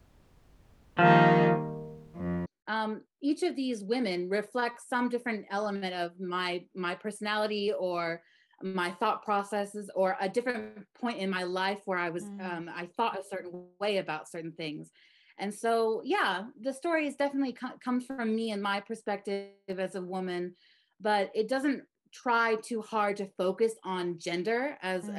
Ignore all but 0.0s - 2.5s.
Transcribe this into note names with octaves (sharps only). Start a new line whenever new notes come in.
D#3 F3 G3 A#3 D#4
F2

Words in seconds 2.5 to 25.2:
um, each of these women reflects some different element of my my personality or my thought processes or a different point in my life where I was, mm. um, I thought a certain way about certain things. And so, yeah, the story is definitely co- comes from me and my perspective as a woman, but it doesn't try too hard to focus on gender as mm.